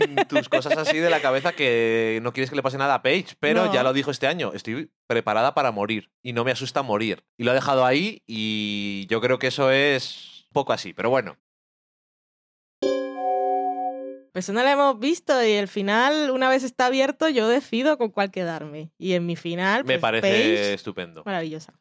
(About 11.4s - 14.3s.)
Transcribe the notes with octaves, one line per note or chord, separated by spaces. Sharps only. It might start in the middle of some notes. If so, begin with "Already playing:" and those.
C#4 G4 C5
F#5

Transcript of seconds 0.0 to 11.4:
tus cosas así de la cabeza que no quieres que le pase nada a Paige, pero No. ya lo dijo este año, estoy preparada para morir y no me asusta morir. Y lo ha dejado ahí y yo creo que eso es poco así, pero bueno.